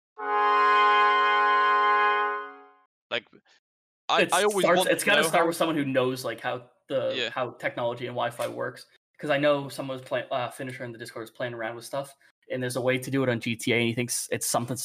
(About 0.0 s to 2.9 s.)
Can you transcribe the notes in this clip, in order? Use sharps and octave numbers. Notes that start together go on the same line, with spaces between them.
C#4 G#4 A#4 F#5 G#5 C6